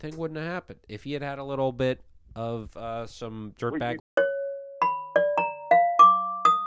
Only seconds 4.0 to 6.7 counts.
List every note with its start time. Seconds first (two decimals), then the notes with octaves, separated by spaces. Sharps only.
4.17 C#5
4.82 B5
5.16 D5
5.38 A#5
5.71 F5
5.99 D6
6.45 D#6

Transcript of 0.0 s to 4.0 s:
thing wouldn't have happened. If he had had a little bit of uh, some dirtbag